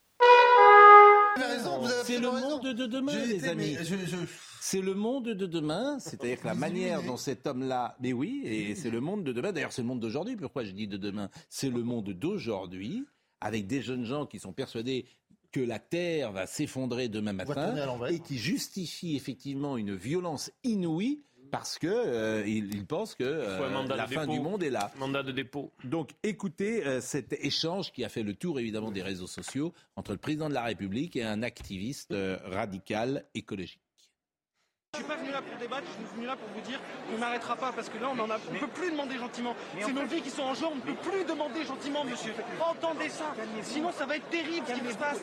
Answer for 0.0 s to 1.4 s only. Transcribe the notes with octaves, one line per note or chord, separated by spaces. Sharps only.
B4
G#4